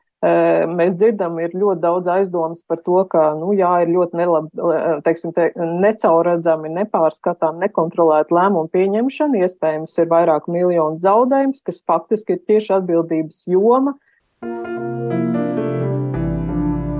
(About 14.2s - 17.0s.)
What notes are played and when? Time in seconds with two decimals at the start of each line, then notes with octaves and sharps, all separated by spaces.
14.42 A#3 F4
14.64 F4
14.76 C3 F4
15.10 F3 E4
15.34 D4
15.45 C3
15.57 A3
15.79 G3 D4
16.14 A1 E3
16.48 F3 D4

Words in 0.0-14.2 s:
Mēs dzirdam, ir ļoti daudz aizdomas par to, ka, nu, jā, ir ļoti nelab, teiksim, te, necaurredzami, nepārskatām, nekontrolēta lēmumu pieņemšana. Iespējams, ir vairāk miljonu zaudējums, kas faktiski ir tieši atbildības joma.